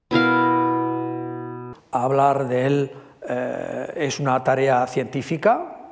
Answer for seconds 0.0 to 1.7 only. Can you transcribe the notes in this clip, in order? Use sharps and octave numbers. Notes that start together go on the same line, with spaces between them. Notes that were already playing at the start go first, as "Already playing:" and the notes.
B2 E4 A#4 F5